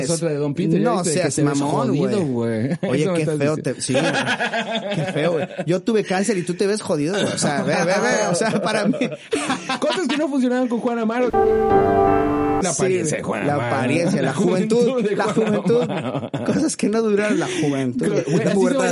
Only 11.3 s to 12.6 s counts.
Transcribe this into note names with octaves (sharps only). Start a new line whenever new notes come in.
A3 G4
G2 G4
D3 A4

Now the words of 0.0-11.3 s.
Esa es otra de Don Peter, No ¿viste? seas Que te ves mamón, güey. Oye, qué feo te, sí, qué feo, güey. Yo tuve cáncer y tú te ves jodido, güey. O sea, ve, ve, ve, o sea, para mí. Cosas que no funcionaban con Juan Amaro.